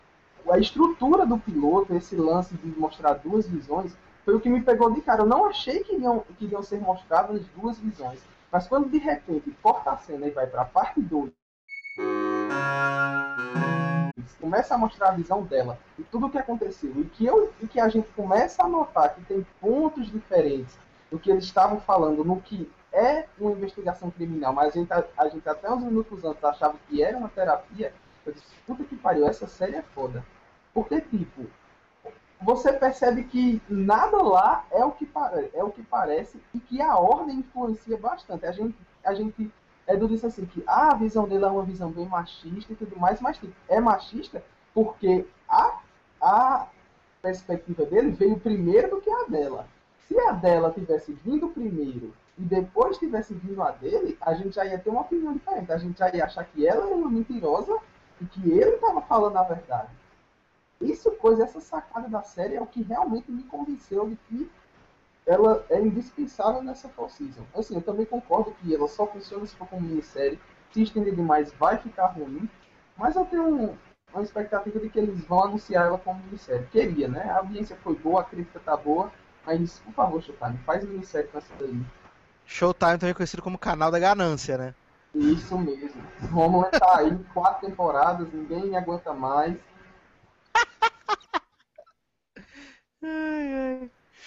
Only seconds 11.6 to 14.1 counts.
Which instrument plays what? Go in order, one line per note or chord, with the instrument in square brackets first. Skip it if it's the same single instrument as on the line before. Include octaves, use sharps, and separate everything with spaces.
[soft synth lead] C#7
[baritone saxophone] G#2 [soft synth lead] F#4
[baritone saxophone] C#3 [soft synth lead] F6
[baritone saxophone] B2
[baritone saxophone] C#3 [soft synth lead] E3